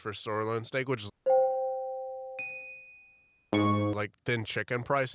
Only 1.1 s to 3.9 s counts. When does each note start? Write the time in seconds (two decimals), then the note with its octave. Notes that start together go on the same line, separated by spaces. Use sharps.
1.26 C5 G5
2.39 D#7
3.52 G#2 C#6